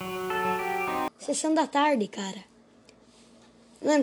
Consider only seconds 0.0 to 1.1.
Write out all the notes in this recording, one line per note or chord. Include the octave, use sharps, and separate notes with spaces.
F#3
A4
F#3
G4
C4 D#4